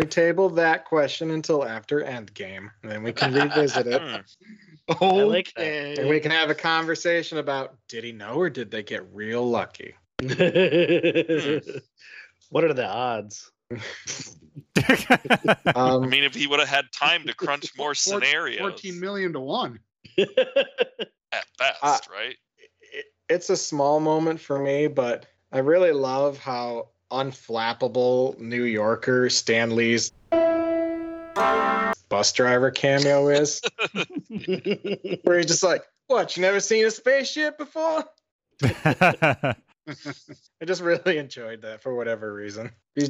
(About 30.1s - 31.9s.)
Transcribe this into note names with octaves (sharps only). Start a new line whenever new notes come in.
E4
G3 A3 C4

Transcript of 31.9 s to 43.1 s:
bus driver cameo is, where he's just like, What? You never seen a spaceship before? I just really enjoyed that for whatever reason. He's